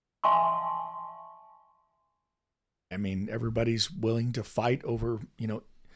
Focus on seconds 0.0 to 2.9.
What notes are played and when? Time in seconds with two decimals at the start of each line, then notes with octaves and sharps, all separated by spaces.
0.24 E5 F5 G#5 A5 C6 C#6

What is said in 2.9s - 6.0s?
I mean, everybody's willing to fight over, you know,